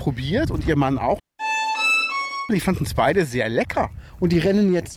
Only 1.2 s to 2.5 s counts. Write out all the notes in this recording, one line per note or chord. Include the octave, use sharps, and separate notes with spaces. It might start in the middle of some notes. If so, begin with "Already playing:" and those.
A5
E6
C#6